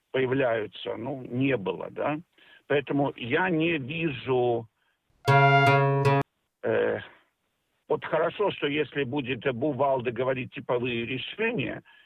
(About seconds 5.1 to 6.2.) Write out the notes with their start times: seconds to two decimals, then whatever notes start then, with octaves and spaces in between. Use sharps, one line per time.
5.27 C#3 F5
5.66 C#3
6.05 C#3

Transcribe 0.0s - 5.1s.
появляются, ну, не было, да. Поэтому я не вижу...